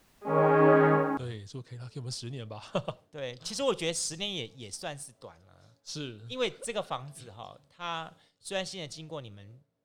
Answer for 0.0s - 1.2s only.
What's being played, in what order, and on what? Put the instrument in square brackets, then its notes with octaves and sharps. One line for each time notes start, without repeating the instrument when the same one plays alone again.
[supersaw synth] D#3 C#4 [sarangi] G#3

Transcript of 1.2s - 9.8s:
对，如果可以，那给我们十年吧。对，其实我觉得十年也也算是短了，是因为这个房子哈，它虽然现在经过你们